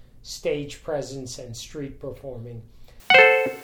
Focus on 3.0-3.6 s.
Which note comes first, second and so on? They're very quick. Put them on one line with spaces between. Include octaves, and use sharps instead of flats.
F#5 C5 A4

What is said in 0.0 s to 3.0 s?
stage presence and street performing.